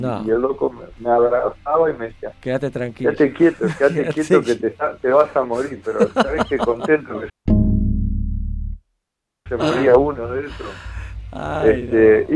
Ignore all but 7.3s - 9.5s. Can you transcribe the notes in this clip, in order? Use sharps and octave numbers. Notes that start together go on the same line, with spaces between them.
D1 G#2 G#3